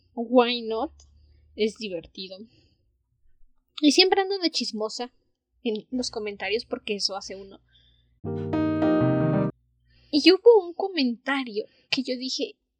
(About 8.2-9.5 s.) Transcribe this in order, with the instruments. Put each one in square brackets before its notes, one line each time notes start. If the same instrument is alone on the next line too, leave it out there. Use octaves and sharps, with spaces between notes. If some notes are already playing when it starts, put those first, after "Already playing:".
[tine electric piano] G2 D#3 A#3 G4 A#4
[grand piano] D#4
[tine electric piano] F3 A#3 G4 A#4 D#5 [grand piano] D#4
[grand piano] C3
D#3
G3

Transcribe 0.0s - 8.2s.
why not? Es divertido. Y siempre ando de chismosa en los comentarios porque eso hace uno.